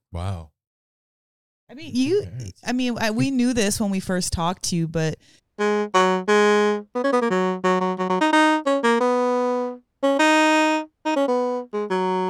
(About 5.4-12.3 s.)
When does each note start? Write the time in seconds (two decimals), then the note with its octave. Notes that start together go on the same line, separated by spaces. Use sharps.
5.59 G#3
5.94 F#3
6.28 G#3
6.95 B3
7.04 C#4
7.13 B3
7.21 A#3
7.30 F#3
7.64 F#3
7.81 F#3
7.98 F#3
8.10 F#3
8.21 D#4
8.33 D#4
8.66 C#4
8.83 A#3
9.00 B3
10.03 C#4
10.19 D#4
11.05 D#4
11.16 C#4
11.28 B3
11.73 G#3
11.90 F#3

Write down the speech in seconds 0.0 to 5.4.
Wow. I mean, you. I mean, I, we knew this when we first talked to you, but